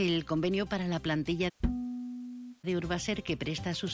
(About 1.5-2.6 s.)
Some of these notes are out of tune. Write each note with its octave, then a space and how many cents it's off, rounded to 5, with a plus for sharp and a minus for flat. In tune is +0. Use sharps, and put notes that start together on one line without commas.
B3 -5